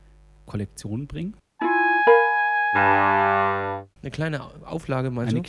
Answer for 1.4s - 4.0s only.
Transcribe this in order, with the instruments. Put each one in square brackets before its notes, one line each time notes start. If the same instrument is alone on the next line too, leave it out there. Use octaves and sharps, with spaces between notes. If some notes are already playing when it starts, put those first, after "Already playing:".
[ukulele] E4 F4 [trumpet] G#5
[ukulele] A#4 F5 B5
[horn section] G2